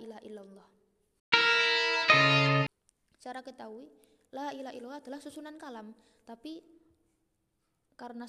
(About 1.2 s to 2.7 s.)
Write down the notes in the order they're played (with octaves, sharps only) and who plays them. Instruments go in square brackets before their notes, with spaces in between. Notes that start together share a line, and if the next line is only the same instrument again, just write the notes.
[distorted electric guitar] E4 [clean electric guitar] A#4
[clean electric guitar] C#3 A4 D#5 [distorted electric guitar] F4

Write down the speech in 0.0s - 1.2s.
ilaha illallah.